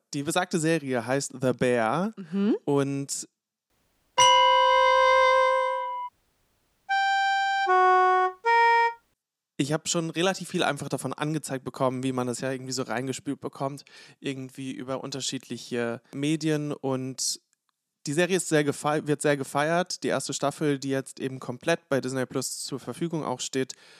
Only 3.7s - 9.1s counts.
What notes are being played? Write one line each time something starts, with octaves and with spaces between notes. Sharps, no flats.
C5 B5 C7 F#7
G5
F#4
A#4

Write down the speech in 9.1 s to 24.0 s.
ich habe schon relativ viel einfach davon angezeigt bekommen, wie man das ja irgendwie so reingespült bekommt, irgendwie über unterschiedliche Medien und die Serie ist sehr wird sehr gefeiert. Die erste Staffel, die jetzt eben komplett bei Disney Plus zur Verfügung auch steht,